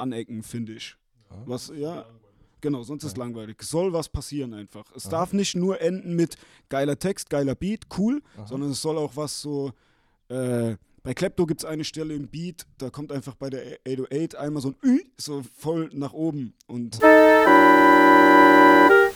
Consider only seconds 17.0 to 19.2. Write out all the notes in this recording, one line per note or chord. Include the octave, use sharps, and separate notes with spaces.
D#4 A4
A#2 F#3 D4 E4 G5 B5
G4 A#4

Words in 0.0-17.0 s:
anecken, finde ich. Was, ja, genau, sonst ist langweilig. Es soll was passieren einfach. Es darf nicht nur enden mit geiler Text, geiler Beat, cool, sondern es soll auch was so, äh, bei Klepto gibt es eine Stelle im Beat, da kommt einfach bei der 808 einmal so ein Ü, so voll nach oben. Und